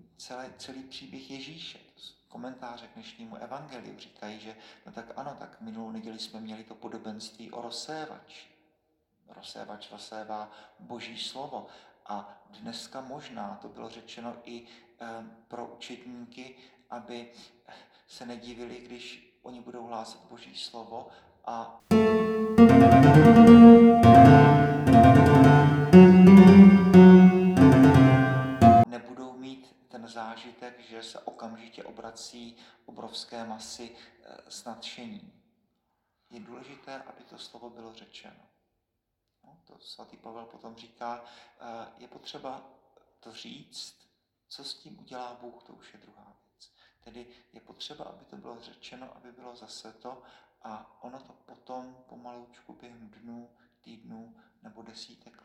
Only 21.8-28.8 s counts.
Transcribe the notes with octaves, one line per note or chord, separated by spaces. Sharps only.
A3
A#3
C3
A#2
C3
D3
D#3
A#3
A#3
A#3
A#2
C3
D3
C3
A#2
C3
D3
D3
C3
D3
F#3
G3
F#3
G3
F#3
C3
D3
C3
D3
C3
A#2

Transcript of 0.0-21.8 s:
celé, celý příběh Ježíše. Komentáře k dnešnímu evangeliu říkají, že no tak ano, tak minulou neděli jsme měli to podobenství o rozsévači. Rozsévač rozsévá boží slovo. A dneska možná to bylo řečeno i e, pro učedníky, aby se nedivili, když oni budou hlásat boží slovo a